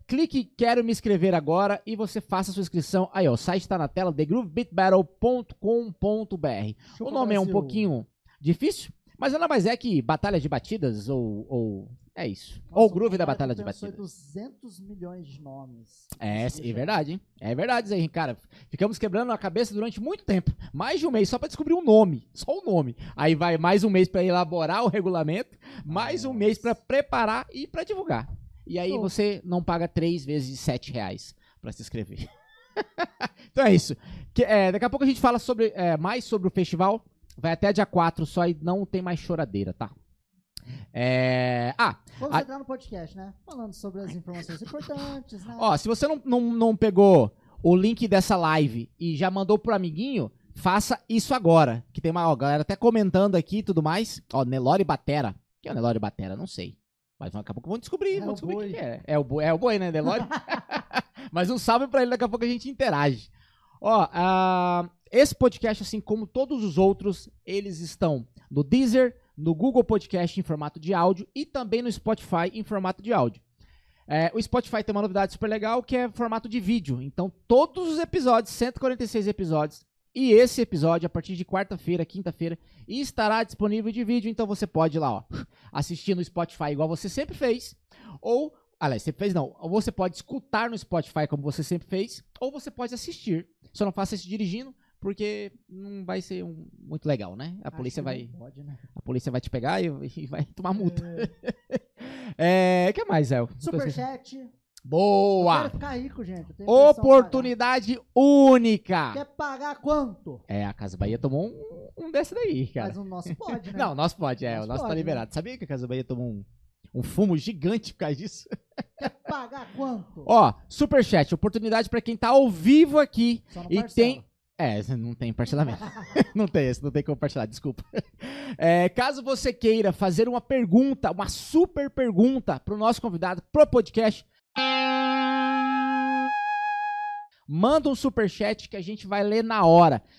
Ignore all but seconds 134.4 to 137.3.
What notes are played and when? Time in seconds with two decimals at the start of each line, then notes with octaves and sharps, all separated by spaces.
134.58 C4 G#5